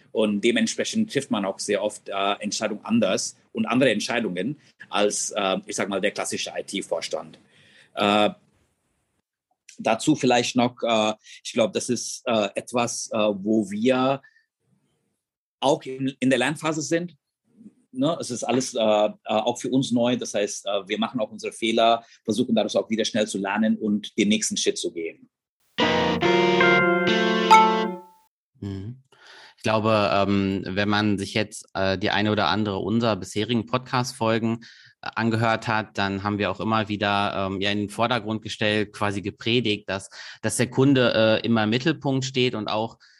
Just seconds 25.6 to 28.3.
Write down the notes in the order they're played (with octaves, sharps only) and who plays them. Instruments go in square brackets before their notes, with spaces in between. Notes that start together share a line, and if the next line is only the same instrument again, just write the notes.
[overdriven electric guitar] F2 A#3 [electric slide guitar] D#4 B4
[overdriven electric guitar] D2 A#4 [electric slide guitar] F#3 F4
[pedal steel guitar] C5 F5
[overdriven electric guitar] A3
[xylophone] A5 E6 C#7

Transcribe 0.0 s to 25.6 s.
Und dementsprechend trifft man auch sehr oft äh, Entscheidungen anders und andere Entscheidungen als, äh, ich sage mal, der klassische IT-Vorstand. Äh, dazu vielleicht noch, äh, ich glaube, das ist äh, etwas, äh, wo wir auch in, in der Lernphase sind. Ne? Es ist alles äh, äh, auch für uns neu. Das heißt, äh, wir machen auch unsere Fehler, versuchen daraus auch wieder schnell zu lernen und den nächsten Schritt zu gehen.